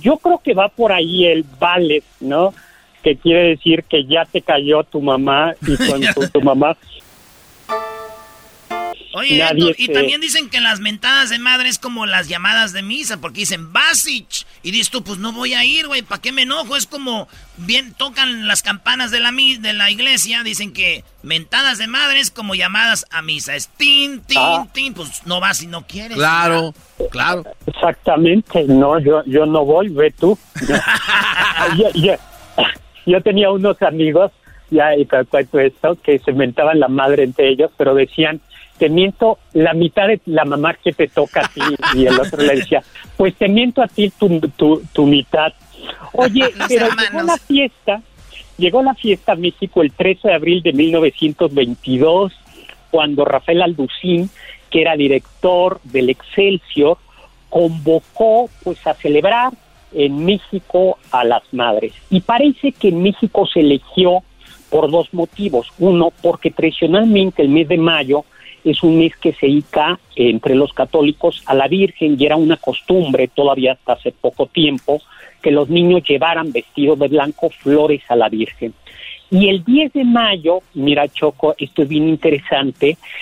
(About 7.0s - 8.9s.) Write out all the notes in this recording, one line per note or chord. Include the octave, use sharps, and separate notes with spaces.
A4 E5 A5 D6
F4 A4 D5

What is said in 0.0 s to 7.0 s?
Yo creo que va por ahí el vales, ¿no? Que quiere decir que ya te cayó tu mamá y con tu, tu mamá